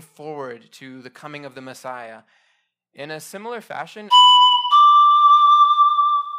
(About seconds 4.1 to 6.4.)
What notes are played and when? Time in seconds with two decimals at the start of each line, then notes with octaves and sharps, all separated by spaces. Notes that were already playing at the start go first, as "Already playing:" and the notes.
4.11 B5
4.71 D6